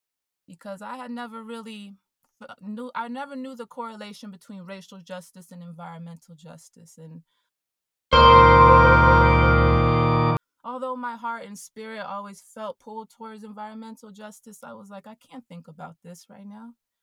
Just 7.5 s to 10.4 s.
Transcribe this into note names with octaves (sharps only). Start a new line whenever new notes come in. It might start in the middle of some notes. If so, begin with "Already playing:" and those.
C#2 A#2 D#3 A#4 C5 D6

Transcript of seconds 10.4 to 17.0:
although my heart and spirit always felt pulled towards environmental justice, I was like, I can't think about this right now.